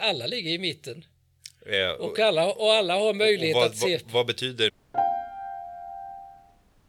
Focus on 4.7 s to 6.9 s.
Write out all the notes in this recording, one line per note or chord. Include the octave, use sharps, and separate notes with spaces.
F5 G5